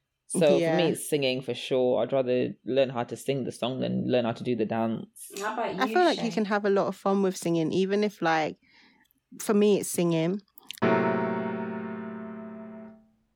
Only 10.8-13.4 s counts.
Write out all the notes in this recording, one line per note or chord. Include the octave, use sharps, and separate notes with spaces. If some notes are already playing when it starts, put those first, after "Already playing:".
A2 C3 F#3 A3 A#3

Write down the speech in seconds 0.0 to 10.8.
So Yeah. for me, it's singing for sure. I'd rather learn how to sing the song than learn how to do the dance. How about you? I feel like you can have a lot of fun with singing, even if like for me it's singing.